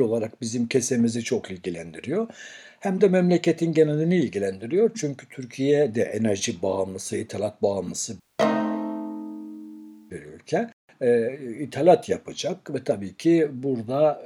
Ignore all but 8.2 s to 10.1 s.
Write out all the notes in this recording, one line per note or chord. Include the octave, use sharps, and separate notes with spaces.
A3 C4 D#4 D#5 E5